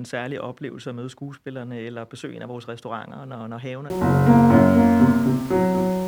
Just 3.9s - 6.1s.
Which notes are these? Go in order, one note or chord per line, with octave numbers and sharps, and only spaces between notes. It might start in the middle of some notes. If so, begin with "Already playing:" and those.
Already playing: F#3
F#1
A#3
F#2
A#3
C3
C3
F#3
F#3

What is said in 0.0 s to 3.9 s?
særlig oplevelse at møde skuespillerne, eller besøge en af vores restauranter, når, når haven er